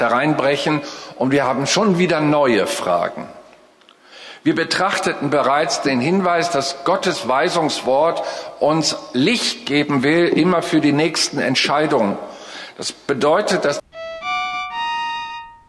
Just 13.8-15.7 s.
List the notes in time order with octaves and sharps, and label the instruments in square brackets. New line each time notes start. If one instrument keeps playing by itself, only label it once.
[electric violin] E5
F#5 D6
A#5 D#6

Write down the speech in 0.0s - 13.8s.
hereinbrechen und wir haben schon wieder neue Fragen. Wir betrachteten bereits den Hinweis, dass Gottes Weisungswort uns Licht geben will, immer für die nächsten Entscheidungen. Das bedeutet, dass